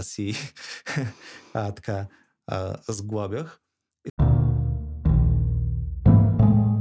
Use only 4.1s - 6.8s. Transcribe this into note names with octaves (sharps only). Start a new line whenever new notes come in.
D2 A#2
A#1 D#2
G#2 E3 A#3
A2 G#3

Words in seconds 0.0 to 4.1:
аз си а, така а, сглабях. И